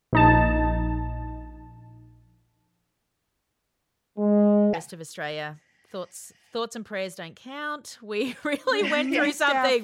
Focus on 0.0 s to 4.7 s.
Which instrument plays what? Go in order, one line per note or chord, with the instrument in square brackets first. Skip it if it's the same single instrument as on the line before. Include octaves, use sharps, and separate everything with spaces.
[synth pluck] A#1 D#4 A5
[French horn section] G#3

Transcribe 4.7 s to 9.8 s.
rest of Australia. Thoughts, thoughts, and prayers don't count. We really went through Missed our something.